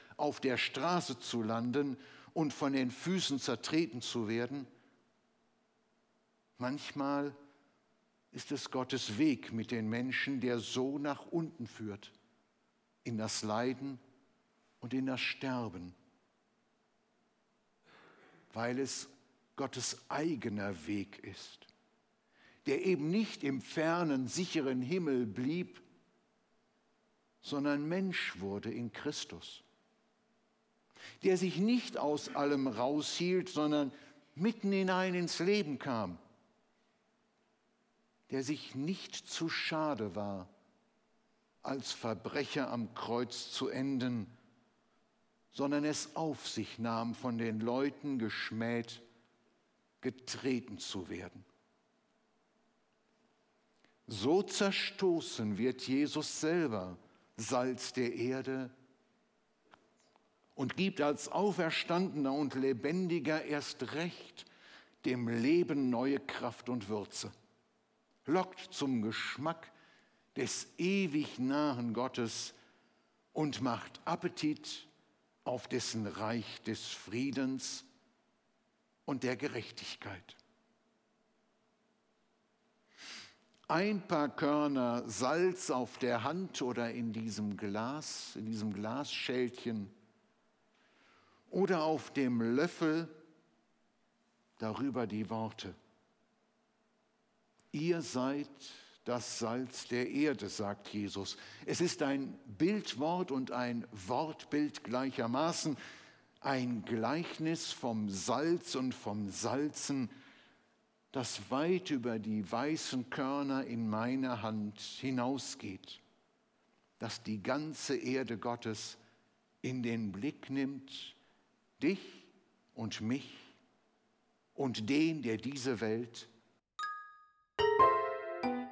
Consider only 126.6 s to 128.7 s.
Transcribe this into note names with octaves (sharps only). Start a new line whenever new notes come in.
D#6 G#6
G#4 A4 A#5 A#6
F4 C5 E5 C6
B3 G5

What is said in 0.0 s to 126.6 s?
auf der Straße zu landen und von den Füßen zertreten zu werden, manchmal ist es Gottes Weg mit den Menschen, der so nach unten führt, in das Leiden und in das Sterben, weil es Gottes eigener Weg ist, der eben nicht im fernen, sicheren Himmel blieb, sondern Mensch wurde in Christus, der sich nicht aus allem raushielt, sondern mitten hinein ins Leben kam, der sich nicht zu schade war, als Verbrecher am Kreuz zu enden, sondern es auf sich nahm, von den Leuten geschmäht getreten zu werden. So zerstoßen wird Jesus selber Salz der Erde und gibt als Auferstandener und Lebendiger erst recht dem Leben neue Kraft und Würze, lockt zum Geschmack des ewig nahen Gottes und macht Appetit auf dessen Reich des Friedens und der Gerechtigkeit. Ein paar Körner Salz auf der Hand oder in diesem Glas, in diesem Glasschälchen oder auf dem Löffel, darüber die Worte. Ihr seid das Salz der Erde, sagt Jesus. Es ist ein Bildwort und ein Wortbild gleichermaßen ein Gleichnis vom Salz und vom Salzen, das weit über die weißen Körner in meiner Hand hinausgeht, das die ganze Erde Gottes in den Blick nimmt, dich und mich und den, der diese Welt